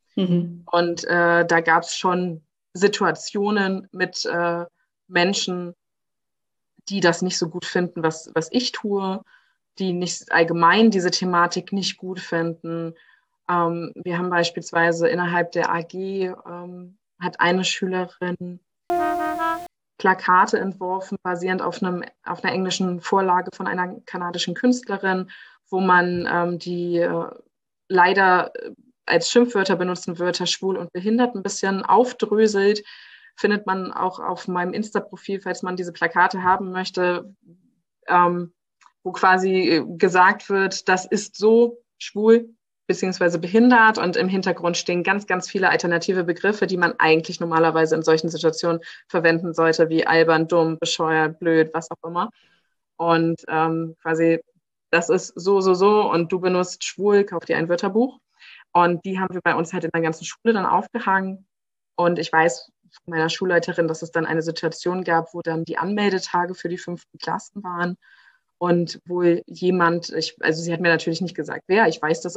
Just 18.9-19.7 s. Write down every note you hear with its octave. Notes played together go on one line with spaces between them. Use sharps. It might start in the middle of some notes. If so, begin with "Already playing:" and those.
Already playing: F4
D#4
D#4
E4